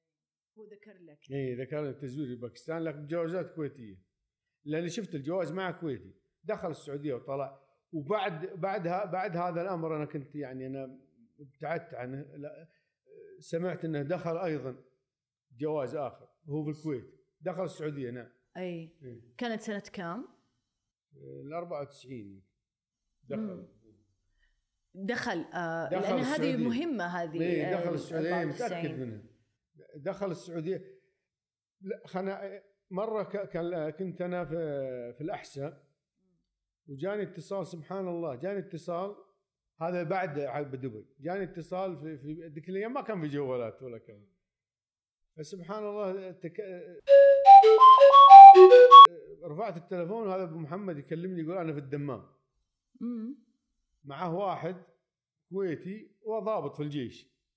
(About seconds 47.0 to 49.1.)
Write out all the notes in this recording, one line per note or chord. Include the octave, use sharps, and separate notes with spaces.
C#5
G5
A4
C6
C#5
C#6
G5
F#4
B4
C#6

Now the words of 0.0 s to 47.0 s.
هو ذكر لك. اي ذكر لي التزوير في باكستان لكن جوازات كويتية. لأني شفت الجواز معه كويتي. دخل السعودية وطلع. وبعد بعدها بعد هذا الأمر أنا كنت يعني أنا ابتعدت عنه. سمعت إنه دخل أيضا جواز آخر. هو في الكويت. دخل السعودية نعم. أي إيه. كانت سنة كام؟ ال 94 دخل. دخل آه دخل لأن هذه. مهمة هذه إيه آه، دخل السعودية 94. متاكد منها دخل السعودية لا خنا مرة كان كنت أنا في في الأحساء وجاني اتصال سبحان الله جاني اتصال هذا بعد عقب دبي جاني اتصال في في ذيك الأيام ما كان في جوالات ولا كان فسبحان الله تك...